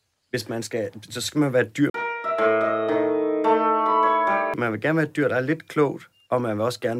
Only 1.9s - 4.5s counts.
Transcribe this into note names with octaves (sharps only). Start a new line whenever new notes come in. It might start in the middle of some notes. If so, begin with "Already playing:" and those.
A#4
E5
A2
D#5
D#3
A3
B5
C#5
G3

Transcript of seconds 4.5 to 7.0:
Man vil gerne være et dyr, der er lidt klogt, og man vil også gerne